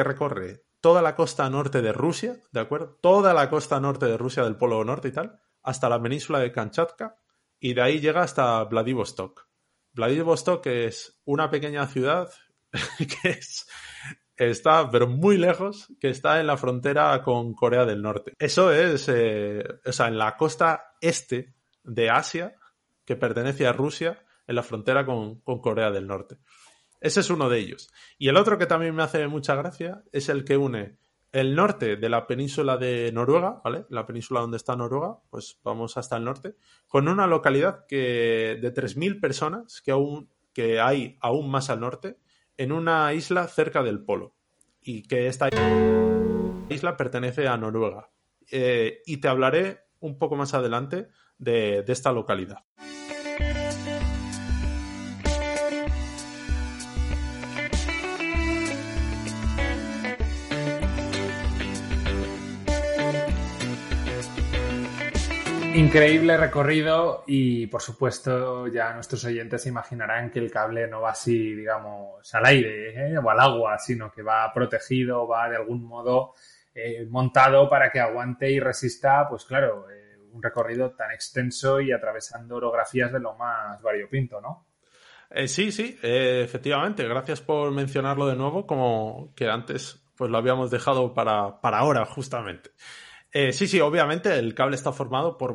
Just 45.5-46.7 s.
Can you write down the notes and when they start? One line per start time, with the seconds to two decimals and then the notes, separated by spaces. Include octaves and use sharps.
45.52 F#2 A3